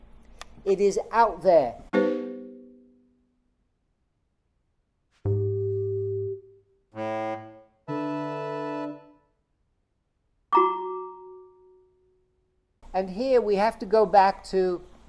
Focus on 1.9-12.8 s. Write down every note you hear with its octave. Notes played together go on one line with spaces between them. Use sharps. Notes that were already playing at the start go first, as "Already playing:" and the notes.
G3 B3 D#4 G4 B4 C5
G#2 G4
A2
D3 B4 E5 A5
F#4 A#5 D6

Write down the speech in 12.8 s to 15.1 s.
And here we have to go back to